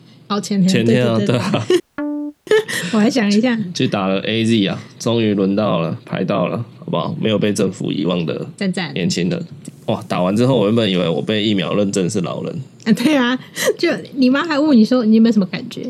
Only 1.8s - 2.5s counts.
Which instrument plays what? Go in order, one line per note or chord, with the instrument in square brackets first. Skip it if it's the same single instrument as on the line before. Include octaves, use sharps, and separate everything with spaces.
[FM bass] D4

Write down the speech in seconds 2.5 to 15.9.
我还想一下，去打了 AZ 啊，终于轮到了，排到了，好不好？没有被政府遗忘的赞赞年轻人，哇！打完之后，我原本以为我被疫苗认证是老人啊，对啊，就你妈还问你说你有没有什么感觉？